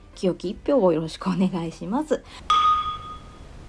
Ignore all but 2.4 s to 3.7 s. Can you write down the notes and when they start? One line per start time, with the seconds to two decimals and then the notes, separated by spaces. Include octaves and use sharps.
2.50 D#6